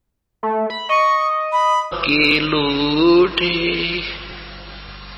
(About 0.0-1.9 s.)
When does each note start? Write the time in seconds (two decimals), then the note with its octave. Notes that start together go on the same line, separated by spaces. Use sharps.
0.43 A3
0.70 B5
0.89 D#5 C#6
1.52 B5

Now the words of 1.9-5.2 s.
की लूटे।